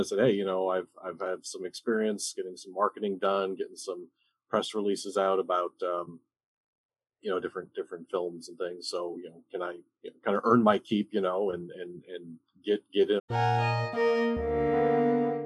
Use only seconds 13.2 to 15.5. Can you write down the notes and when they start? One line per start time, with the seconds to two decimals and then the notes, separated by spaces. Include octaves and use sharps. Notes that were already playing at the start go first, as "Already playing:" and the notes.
13.30 A#2 A#4 F#5 G#5
13.60 D#5
13.93 A#3 A#4 D#5
14.37 D2 D3 A#3
14.73 B3